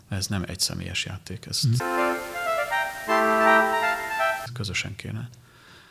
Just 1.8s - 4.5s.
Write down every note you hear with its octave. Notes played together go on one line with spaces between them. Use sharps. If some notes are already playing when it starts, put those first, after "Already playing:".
Already playing: C4 F4 A4
D5 F5
F5
E5
D5 F5
G5 A#5
A3 E4 G4 A5 C6
A5
G5 A#5
A#5
F5 A5
A5
E5 G5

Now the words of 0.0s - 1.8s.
Ez nem egy személyes játék, ezt mm.